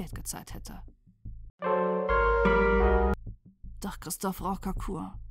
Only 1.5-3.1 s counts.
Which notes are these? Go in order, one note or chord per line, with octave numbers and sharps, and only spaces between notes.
F#3 A4 C5 D5
G#1 A#4 C#5 C6
G3 B5 D6
B1 F#4 G#4 D#5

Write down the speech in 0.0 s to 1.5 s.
Geld gezahlt hätte.